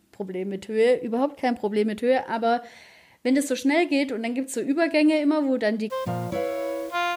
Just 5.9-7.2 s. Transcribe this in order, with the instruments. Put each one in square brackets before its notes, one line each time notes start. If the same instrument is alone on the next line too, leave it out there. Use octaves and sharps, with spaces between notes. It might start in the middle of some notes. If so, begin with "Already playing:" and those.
[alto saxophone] C5
[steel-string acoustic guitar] A#2 F5 [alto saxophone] F3
[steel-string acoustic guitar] E4 B4 F5 [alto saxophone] C#5
[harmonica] F4